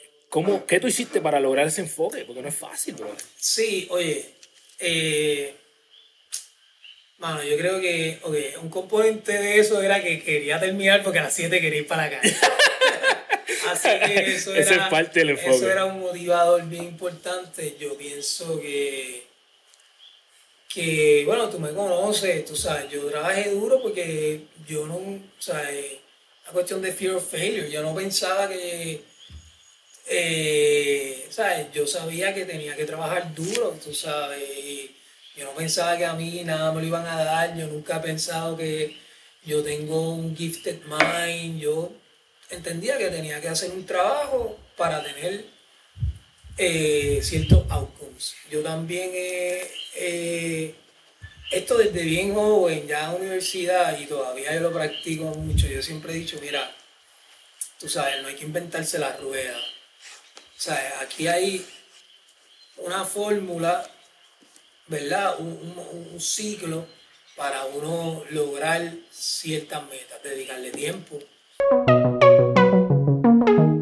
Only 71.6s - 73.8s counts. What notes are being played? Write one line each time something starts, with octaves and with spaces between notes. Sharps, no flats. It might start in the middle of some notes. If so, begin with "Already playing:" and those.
Already playing: C#5
B3
B2 D#5
B2
B2 C#5
B2
F#3 B4
F#3
C#3
C#3
A#3
A#3
G#4
D#3